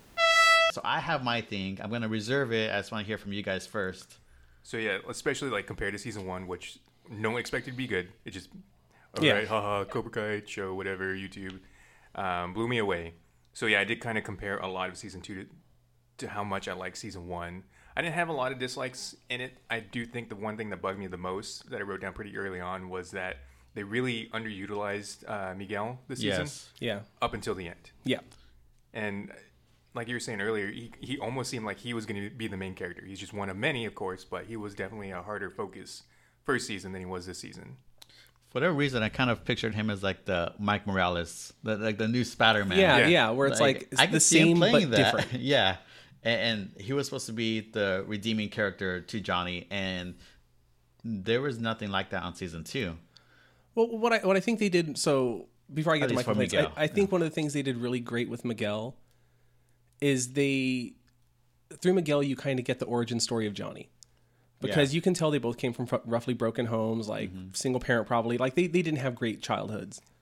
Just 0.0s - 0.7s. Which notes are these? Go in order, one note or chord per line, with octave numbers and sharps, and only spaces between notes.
E5